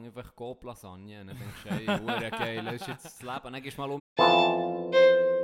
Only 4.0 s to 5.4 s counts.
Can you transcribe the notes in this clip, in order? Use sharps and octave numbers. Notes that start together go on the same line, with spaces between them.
F2 E3 B3 F4 A5
C5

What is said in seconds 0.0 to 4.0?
einfach Coop-Lasagne und dann denkst du, hey, hure geil, das ist jetzt das Leben. Und dann gehst du mal um